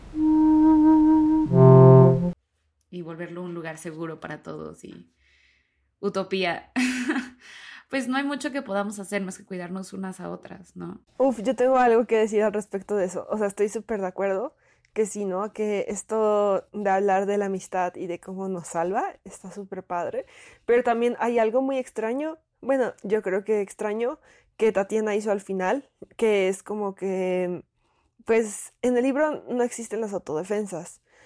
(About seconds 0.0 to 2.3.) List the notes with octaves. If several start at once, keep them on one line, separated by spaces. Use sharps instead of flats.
D#4
C3 F3